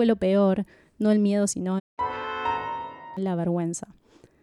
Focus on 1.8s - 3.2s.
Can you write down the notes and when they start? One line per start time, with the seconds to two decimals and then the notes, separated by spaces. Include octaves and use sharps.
1.98 B3 D4 F#4 A4 C5 B5
2.45 A#5